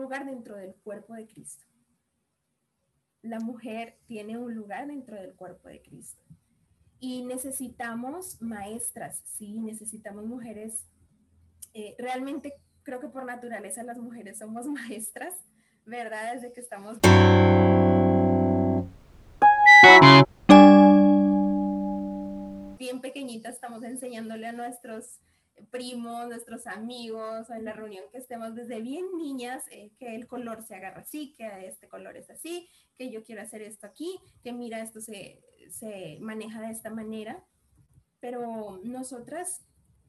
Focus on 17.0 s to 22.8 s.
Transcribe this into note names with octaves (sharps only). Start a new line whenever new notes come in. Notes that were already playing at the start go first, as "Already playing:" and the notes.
G2 F#3 C4 E4
G#5
B6
F#3 E4 F#4
C#3 C6
G3 D4 D5 G#5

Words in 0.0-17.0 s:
lugar dentro del cuerpo de Cristo. La mujer tiene un lugar dentro del cuerpo de Cristo. Y necesitamos maestras, sí, necesitamos mujeres. Eh, realmente creo que por naturaleza las mujeres somos maestras, ¿verdad? Desde que estamos